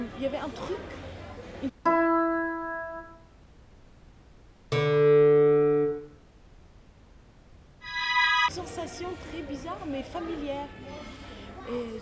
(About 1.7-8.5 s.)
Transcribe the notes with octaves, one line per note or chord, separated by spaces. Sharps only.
E4
D3
B5 D#6 G#6 B6